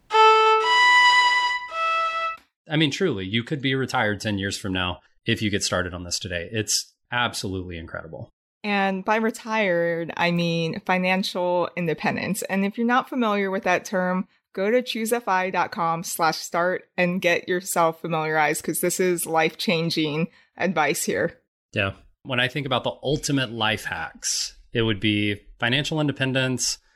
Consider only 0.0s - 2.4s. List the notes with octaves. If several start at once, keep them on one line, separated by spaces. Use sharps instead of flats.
A4
B5
E5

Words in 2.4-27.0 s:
I mean, truly, you could be retired 10 years from now if you get started on this today. It's absolutely incredible. And by retired, I mean financial independence. And if you're not familiar with that term, go to choosefi.com slash start and get yourself familiarized because this is life changing advice here. Yeah. When I think about the ultimate life hacks, it would be financial independence,